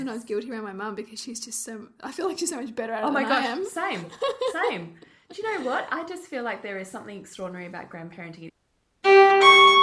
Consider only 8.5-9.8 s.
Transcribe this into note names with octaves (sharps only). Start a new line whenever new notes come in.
G4
C#6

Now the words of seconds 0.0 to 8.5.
sometimes guilty around my mum because she's just so. I feel like she's so much better at it Oh my gosh, am. same, same. Do you know what? I just feel like there is something extraordinary about grandparenting.